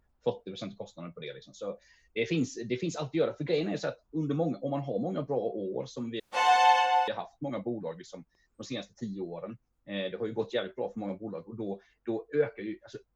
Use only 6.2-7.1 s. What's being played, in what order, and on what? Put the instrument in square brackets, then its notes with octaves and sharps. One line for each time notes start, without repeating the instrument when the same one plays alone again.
[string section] C5 F#5 A5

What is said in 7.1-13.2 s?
har haft, många bolag liksom, de senaste tio åren, eh, det har ju gått jävligt bra för många bolag och då, då ökar ju, alltså,